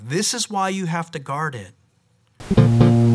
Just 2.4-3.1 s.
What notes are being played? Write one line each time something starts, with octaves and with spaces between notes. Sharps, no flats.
G3
A#2 D3 F3
A#2 D3 F3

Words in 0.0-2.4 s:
This is why you have to guard it.